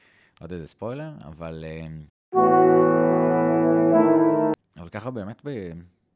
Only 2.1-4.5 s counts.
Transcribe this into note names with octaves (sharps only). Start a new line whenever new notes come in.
A2 E3 B3 F#4
D#3 A3 E4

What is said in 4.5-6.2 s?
אבל ככה באמת